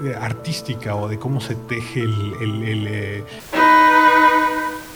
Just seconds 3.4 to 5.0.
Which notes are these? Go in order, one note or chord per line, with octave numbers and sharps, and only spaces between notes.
D#4 B4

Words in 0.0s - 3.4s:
artística o de cómo se teje eh,